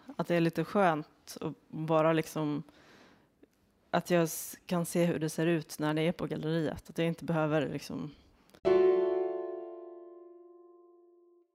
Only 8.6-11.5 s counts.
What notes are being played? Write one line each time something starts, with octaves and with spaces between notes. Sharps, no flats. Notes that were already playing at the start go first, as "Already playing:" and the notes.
F4 F#4 A4 D5 E5